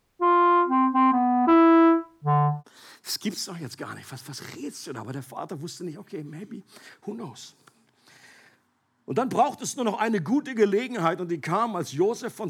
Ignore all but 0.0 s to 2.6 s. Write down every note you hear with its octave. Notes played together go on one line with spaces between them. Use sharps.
F4
C4
C4
B3
E4
D3